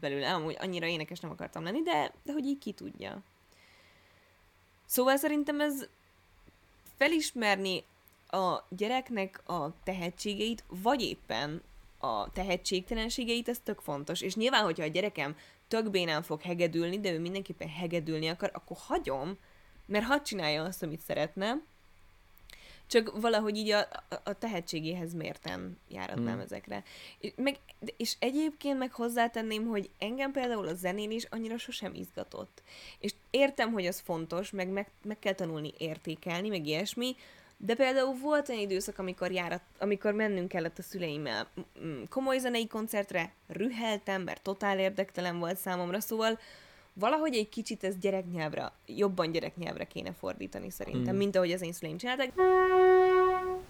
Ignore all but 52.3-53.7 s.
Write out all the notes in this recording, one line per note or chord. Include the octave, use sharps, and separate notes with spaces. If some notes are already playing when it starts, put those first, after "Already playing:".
F#4